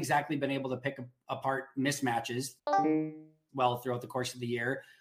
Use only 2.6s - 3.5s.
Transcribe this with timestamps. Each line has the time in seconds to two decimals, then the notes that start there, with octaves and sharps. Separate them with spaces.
2.67 D4
2.73 G4
2.78 D3
2.84 D#3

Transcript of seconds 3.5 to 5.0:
well throughout the course of the year.